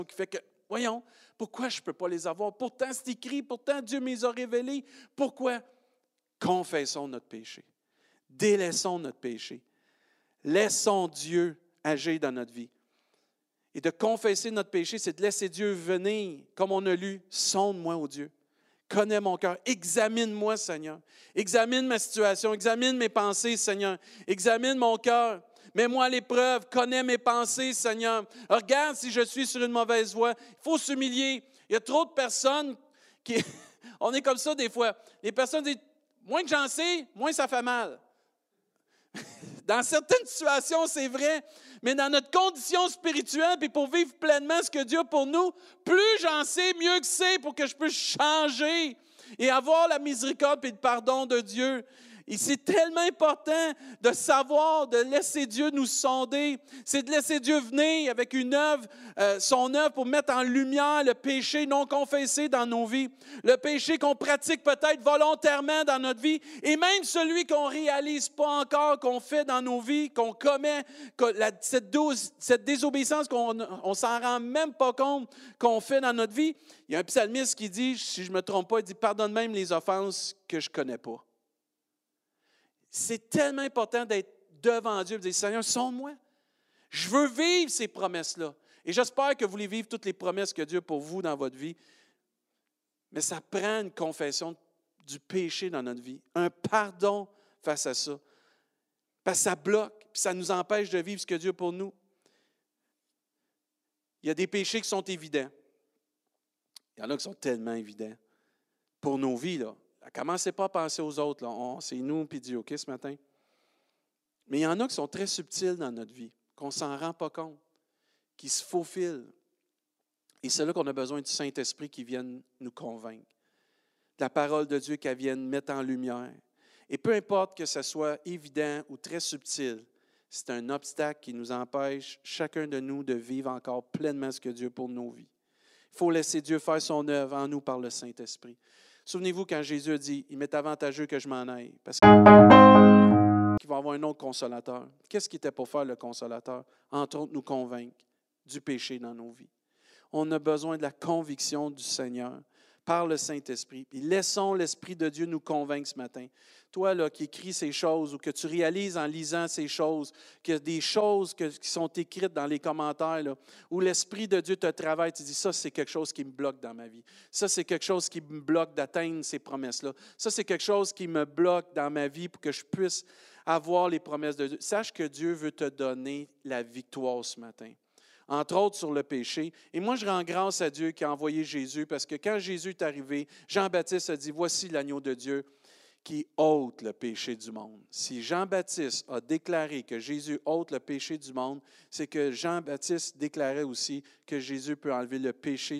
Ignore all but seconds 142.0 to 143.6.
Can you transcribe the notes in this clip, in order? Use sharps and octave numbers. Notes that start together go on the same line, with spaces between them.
G#2 G#3 G#4
G#3 G#4
G#2
C4 C5
G#3
G#2